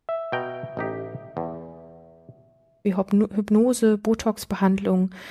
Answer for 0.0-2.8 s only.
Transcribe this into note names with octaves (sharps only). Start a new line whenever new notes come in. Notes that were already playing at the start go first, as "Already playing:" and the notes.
E5
B2 G5 A#5
A1 D#4 G4
E2